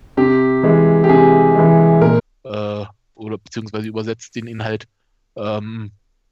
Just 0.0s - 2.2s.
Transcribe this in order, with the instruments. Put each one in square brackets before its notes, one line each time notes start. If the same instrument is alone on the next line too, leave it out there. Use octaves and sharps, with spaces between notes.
[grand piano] C3 G4
E3 G#3
G4
C3 G#4
E3 G#3
A#2 A#4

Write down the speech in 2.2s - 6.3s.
Äh, oder beziehungsweise übersetzt den Inhalt. Ähm,